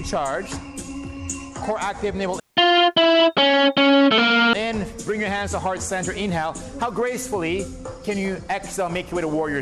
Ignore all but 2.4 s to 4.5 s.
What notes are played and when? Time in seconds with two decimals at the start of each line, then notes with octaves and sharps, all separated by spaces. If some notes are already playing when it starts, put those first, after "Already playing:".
2.58 F4
2.97 E4
3.38 C#4
3.77 C#4
4.11 A3
4.18 A#3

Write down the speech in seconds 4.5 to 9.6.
in. Bring your hands to heart center. Inhale. How gracefully can you exhale, make your way to warrior